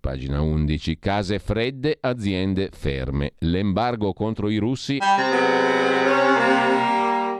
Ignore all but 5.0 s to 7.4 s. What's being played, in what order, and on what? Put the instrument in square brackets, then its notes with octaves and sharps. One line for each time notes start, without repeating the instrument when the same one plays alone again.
[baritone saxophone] G3
C3
[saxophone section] F#3 G#3 B3
C#4
G3 A#3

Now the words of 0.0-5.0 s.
pagina 11. Case fredde, aziende ferme. L'embargo contro i russi